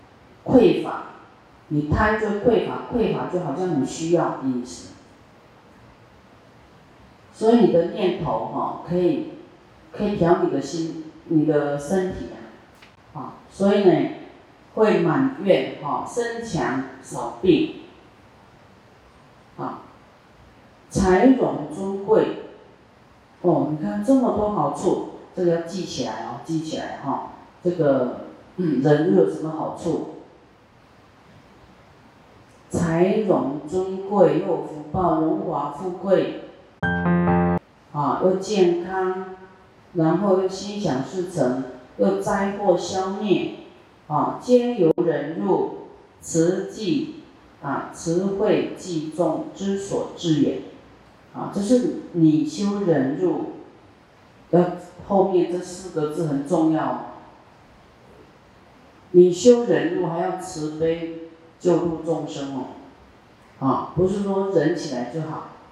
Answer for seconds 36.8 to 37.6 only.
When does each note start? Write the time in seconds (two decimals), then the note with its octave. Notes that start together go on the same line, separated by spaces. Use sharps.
36.83 F2 G6
37.05 F3
37.27 F2